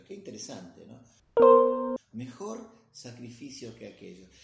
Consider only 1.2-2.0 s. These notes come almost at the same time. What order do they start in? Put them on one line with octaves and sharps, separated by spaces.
A#4 B3 C5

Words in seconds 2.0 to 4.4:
Mejor sacrificio que aquellos.